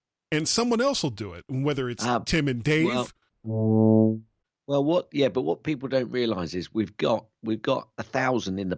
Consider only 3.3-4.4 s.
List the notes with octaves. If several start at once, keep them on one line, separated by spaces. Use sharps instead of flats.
A2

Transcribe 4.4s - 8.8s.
Well, what? Yeah, but what people don't realise is we've got we've got a thousand in the